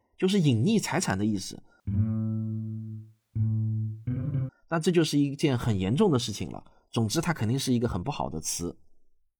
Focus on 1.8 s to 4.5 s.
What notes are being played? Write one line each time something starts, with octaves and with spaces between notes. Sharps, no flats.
G2
A2
A2
B2
C3
D3
C3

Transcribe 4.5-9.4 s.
那这就是一件很严重的事情了。总之，它肯定是一个很不好的词。